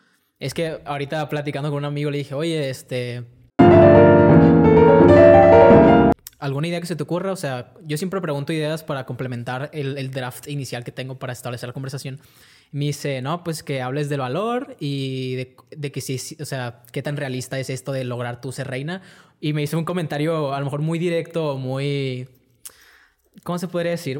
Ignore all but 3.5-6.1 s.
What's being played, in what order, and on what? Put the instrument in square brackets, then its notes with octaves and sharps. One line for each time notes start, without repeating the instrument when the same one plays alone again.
[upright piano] A1 G2 D3 F3 F5
E5
D5
A#4
E2 E3 A#3 C#4
A4
A#4
C#5
G2 F3 C#4
D5
E5
G5
E5
A#4
C#5
D2 C#3 E3 G3 A#3 E5
F5